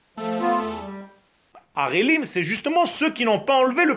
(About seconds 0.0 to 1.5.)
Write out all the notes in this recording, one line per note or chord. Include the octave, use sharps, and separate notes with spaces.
F3 A3 A4
B3 F4
E2
G3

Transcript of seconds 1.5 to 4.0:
Arélim, c'est justement ceux qui n'ont pas enlevé le